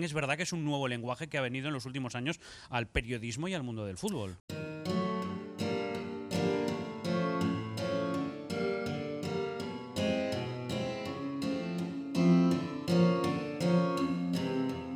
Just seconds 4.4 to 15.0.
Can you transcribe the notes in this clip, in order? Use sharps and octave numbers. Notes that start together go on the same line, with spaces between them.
D#3
F#3 A3
G2
D3 G3 A#3 D4
G2
D3 G3 A#3 D4
A2
F3 A3 C#4
A2
F3 A3 C#4
D3
G3 A#3
D3
G3 A#3
B2
G#3 C4 E4
B2
G#3 C4 E4
C#3
F3 A3 C4 E4
C#3
F3 A3 C4 E4
D3
F3 A#3 C#4
D3
F3 A#3 C#4
F2
C3 E3 G#3
F2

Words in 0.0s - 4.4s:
es verdad que es un nuevo lenguaje que ha venido en los últimos años al periodismo y al mundo del fútbol.